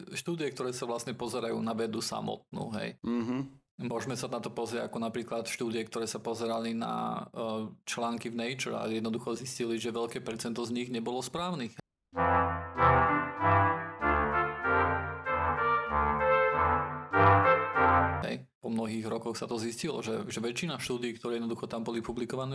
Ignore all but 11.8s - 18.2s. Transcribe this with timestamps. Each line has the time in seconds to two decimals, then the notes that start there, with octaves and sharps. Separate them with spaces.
12.15 F2 E3
12.76 E2 C3 E3 E4
13.07 D4
13.39 G2 E3 E4
14.01 D2 D3 D4 F4
14.32 F4 A4
14.63 F2 D3 G4 A#4
15.25 E2 D3 A4 C5
15.57 A#4 D5
15.88 D2 D3
16.19 A4 C5
16.51 E2 D3
17.13 G2 E3 G4 A#4
17.44 A4 C5
17.75 F2 D3 G4 A#4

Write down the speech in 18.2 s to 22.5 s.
Hej. Po mnohých rokoch sa to zistilo, že, že väčšina štúdí, ktoré jednoducho tam boli publikované,